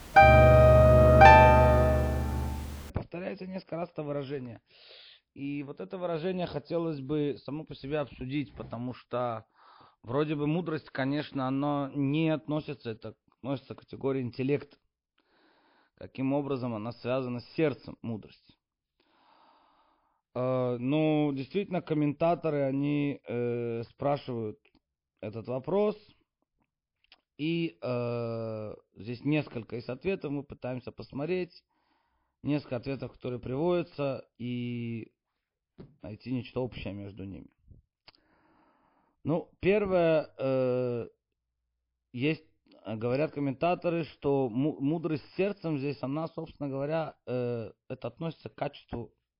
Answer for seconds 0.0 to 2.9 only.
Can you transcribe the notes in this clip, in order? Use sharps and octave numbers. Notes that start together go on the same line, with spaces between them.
D2 G#2 B2 D#5 G5
G5 A5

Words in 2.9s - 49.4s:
Повторяется несколько раз это выражение. И вот это выражение хотелось бы само по себе обсудить, потому что вроде бы мудрость, конечно, оно не относится, это относится к категории интеллекта. Каким образом она связана с сердцем, мудрость. Э, ну, действительно, комментаторы, они э, спрашивают этот вопрос– и э, здесь несколько из ответов мы пытаемся посмотреть, несколько ответов, которые приводятся, и найти нечто общее между ними. Ну, первое, э, есть, говорят комментаторы, что мудрость сердцем здесь, она, собственно говоря, э, это относится к качеству